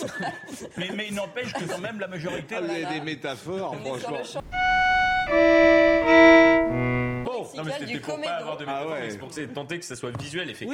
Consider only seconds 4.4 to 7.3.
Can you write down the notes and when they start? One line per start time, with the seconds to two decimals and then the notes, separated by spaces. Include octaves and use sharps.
4.55 F#5
5.30 E4 D5
6.04 E4 A#4
6.68 B2